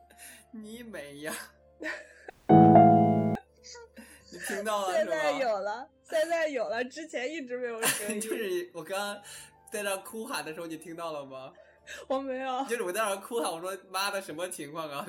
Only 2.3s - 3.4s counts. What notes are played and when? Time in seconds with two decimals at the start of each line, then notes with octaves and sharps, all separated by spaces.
2.49 A2 E3 G#3 F#5
2.75 F5